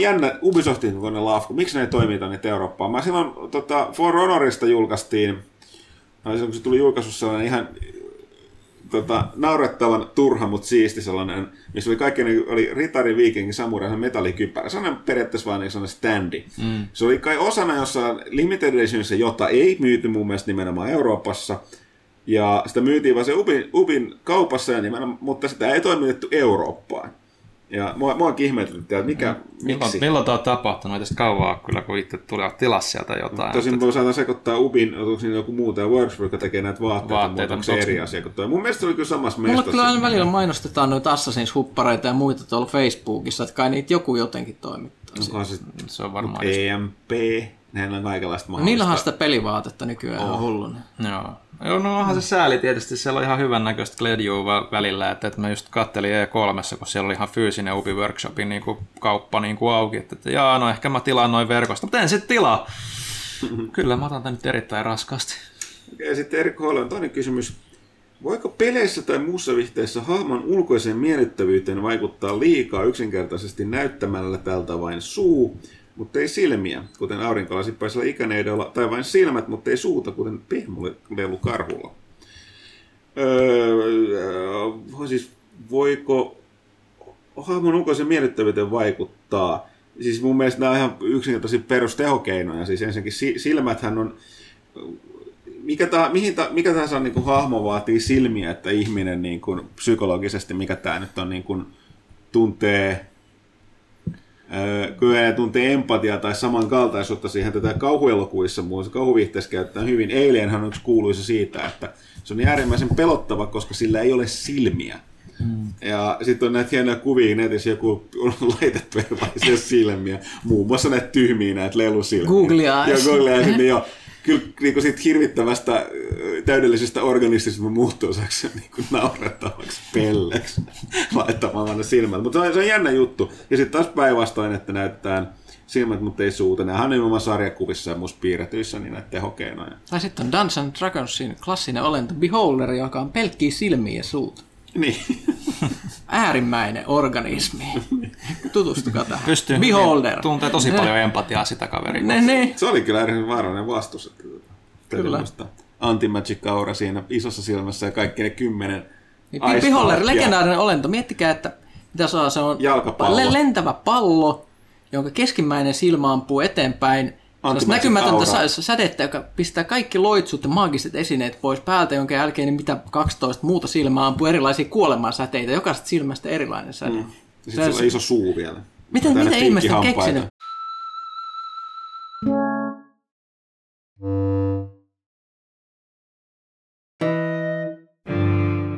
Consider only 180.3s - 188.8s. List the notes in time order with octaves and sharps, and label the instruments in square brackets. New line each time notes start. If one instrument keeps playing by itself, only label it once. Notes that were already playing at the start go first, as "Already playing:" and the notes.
[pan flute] E6
[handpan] A3 C#4
[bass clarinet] G2
[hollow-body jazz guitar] E3 [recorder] D#5
[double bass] G2 [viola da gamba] D3 F3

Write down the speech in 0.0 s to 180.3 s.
jännä Ubisoftin kokoinen lafku. Miksi ne ei toimi tänne Eurooppaan? Mä silloin tota, For Honorista julkaistiin, tai silloin kun se tuli julkaisussa sellainen ihan tota, naurettavan turha, mutta siisti sellainen, missä oli kaikki ne, oli ritari, viikinki, samurai, metallikypärä. Sellainen periaatteessa vaan niin sellainen standi. Mm. Se oli kai osana jossain limited editionissa, jota ei myyty mun mielestä nimenomaan Euroopassa. Ja sitä myytiin vaan se Ubin, Ubin kaupassa, ja nimenomaan, mutta sitä ei toimitettu Eurooppaan. Ja mua, mua ihmetytti, että mikä, Milloin, miksi. milloin tämä on tapahtunut? Ei tästä kauaa kyllä, kun itse tuli tilas sieltä jotain. Tosin voi saada sekoittaa Ubin, onko siinä joku muu tämä Workshop, joka tekee näitä vaatteita, Vaatteita, mutta onko eri onks- asia kuin toi. Mun mielestä se oli kyllä samassa Mulla mestassa. kyllä aina välillä mainostetaan noita Assassin's-huppareita ja muita tuolla Facebookissa, että kai niitä joku jotenkin toimittaa. Onkohan se se on varmaan EMP, nehän on kaikenlaista No, mahdollista. niillähän on sitä pelivaatetta nykyään oh. hulluna. Joo. Joo, no onhan se sääli tietysti, siellä on ihan hyvän näköistä Gledjuu välillä, että, että mä just kattelin E3, kun siellä oli ihan fyysinen Ubi Workshopin niin kuin, kauppa niin kuin auki, että, että jaa, no ehkä mä tilaan noin verkosta, mutta en sitten tilaa. Kyllä, mä otan tän nyt erittäin raskaasti. Ja sitten Erik Holland, toinen kysymys. Voiko peleissä tai muussa vihteessä hahmon ulkoiseen miellyttävyyteen vaikuttaa liikaa yksinkertaisesti näyttämällä tältä vain suu, mutta ei silmiä, kuten aurinkolasipaisella ikäneidolla, tai vain silmät, mutta ei suuta, kuten pehmolelu karhulla? Öö, siis voiko hahmon ulkoisen miellyttävyyteen vaikuttaa? Siis mun mielestä nämä on ihan yksinkertaisia perustehokeinoja. Siis ensinnäkin si- silmäthän on mikä, tah, mihin ta, mikä tahansa niin kuin hahmo vaatii silmiä, että ihminen niin kuin, psykologisesti, mikä tämä nyt on, niin kuin, tuntee kyllä ne tuntee empatiaa tai samankaltaisuutta siihen tätä kauhuelokuissa, muun muassa kauhuviihteessä käytetään hyvin. Alienhan on yksi kuuluisa siitä, että se on äärimmäisen pelottava, koska sillä ei ole silmiä. Mm. Ja sitten on näitä hienoja kuvia netissä, joku on laitettu erilaisia silmiä, muun muassa näitä tyhmiä näitä lelusilmiä. Googly eyes. Joo, Google Eyes, niin joo. Kyllä niin kuin siitä hirvittävästä täydellisestä organismista muuttuu osaksi niin kuin naurettavaksi pelleksi laittamaan ne silmät. Mutta se on, se on jännä juttu. Ja sitten taas päinvastoin, että näytetään silmät, mutta ei suuta. Nehän on nimenomaan sarjakuvissa ja muissa piirretyissä niin näitä tehokeinoja. Tai sitten on Dungeons Dragonsin klassinen olento Beholder, joka on pelkkiä silmiä ja suut. Niin. Äärimmäinen organismi. Tutustukaa tähän. Pystyy, Beholder. tuntee tosi paljon empatiaa sitä kaveria. Ne, ne. Se oli kyllä äärimmäisen vaarallinen vastus. Että, Kyllä. Anti-magic aura siinä isossa silmässä ja kaikki ne kymmenen Niin Beholder, legendaarinen olento. Miettikää, että mitä on. Se on Jalkapallo. le- lentävä pallo, jonka keskimmäinen silmä ampuu eteenpäin. Se on näkymätöntä sa- sädettä, joka pistää kaikki loitsut ja maagiset esineet pois päältä, jonka jälkeen niin mitä 12 muuta silmää ampuu erilaisia kuolemansäteitä. Jokaisesta silmästä erilainen säde. Mm. Sitten sillä on iso suu vielä. Miten, miten ihmiset on keksinyt